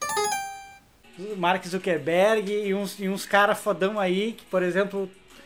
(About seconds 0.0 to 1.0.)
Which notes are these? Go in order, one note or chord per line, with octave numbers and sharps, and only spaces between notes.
D5
A5
G#4
G#5
G5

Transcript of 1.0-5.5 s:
Mark Zuckerberg e uns, e uns caras fodão aí que, por exemplo,